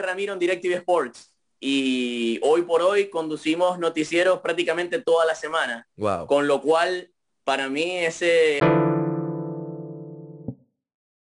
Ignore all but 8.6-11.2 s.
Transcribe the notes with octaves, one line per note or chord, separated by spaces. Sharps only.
D3 E3 F3 D4 E4 B4